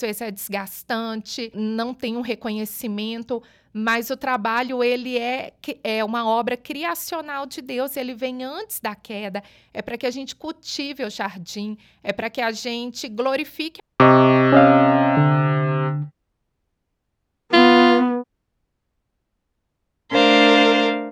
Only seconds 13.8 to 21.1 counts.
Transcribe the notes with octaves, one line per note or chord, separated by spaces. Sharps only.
C3 D#5 C#6 D6
C#4 D#5 F5
D3
B3 F4
A3 D4 A#4 C5 F5